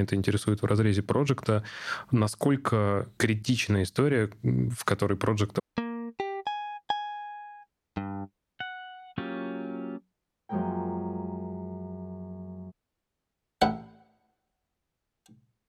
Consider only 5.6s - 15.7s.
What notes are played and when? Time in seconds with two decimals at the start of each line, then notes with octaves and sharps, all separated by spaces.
5.78 A#3
6.20 G4
6.47 G#5
6.90 G#5
7.97 G2
8.60 F#5
9.18 F#3 A#3 C#4 F4 G4
10.49 F#2 F3 G#3 A#3 A#4 G5
13.62 A1 E4 F#5